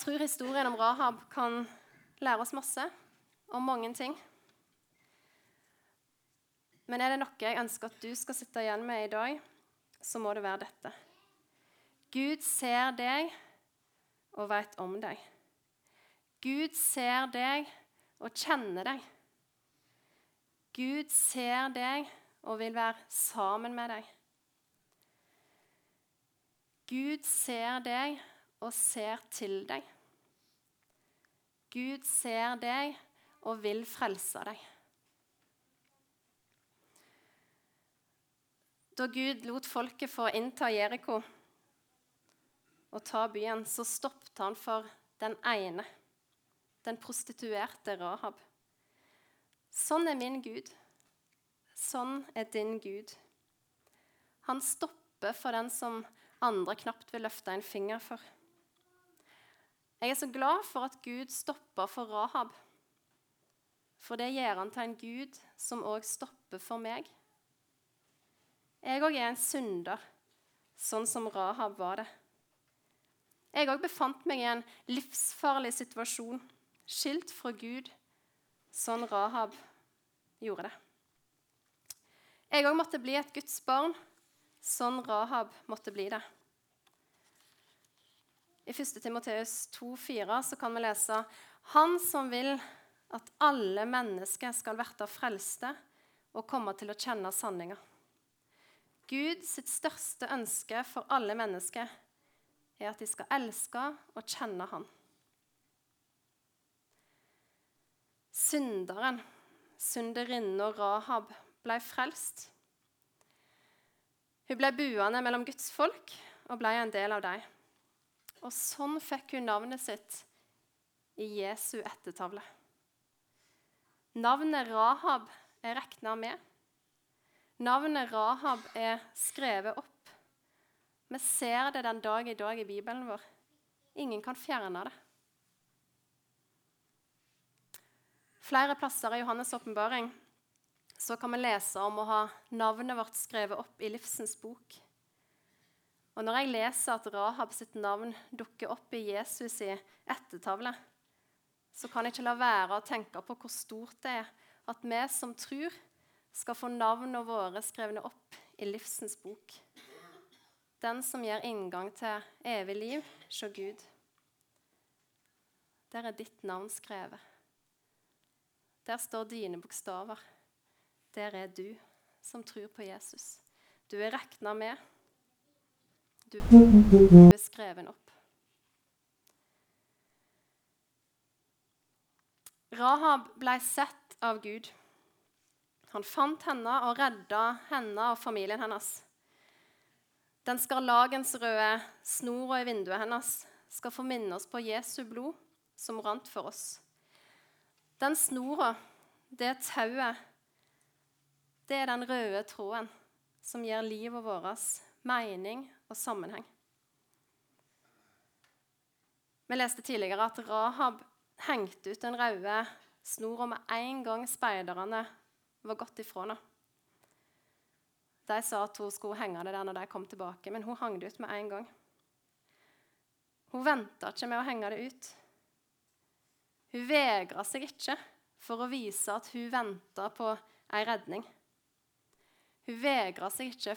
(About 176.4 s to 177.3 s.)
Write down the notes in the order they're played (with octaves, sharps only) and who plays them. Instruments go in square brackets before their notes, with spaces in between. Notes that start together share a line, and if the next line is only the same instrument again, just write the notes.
[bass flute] A#3
G#3
G3
F3